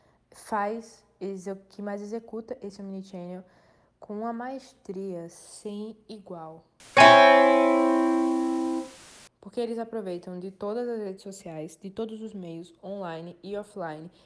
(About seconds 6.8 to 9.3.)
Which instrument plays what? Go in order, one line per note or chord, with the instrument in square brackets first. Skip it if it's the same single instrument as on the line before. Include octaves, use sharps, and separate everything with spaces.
[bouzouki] C4 E4 [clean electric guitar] C#5 G#5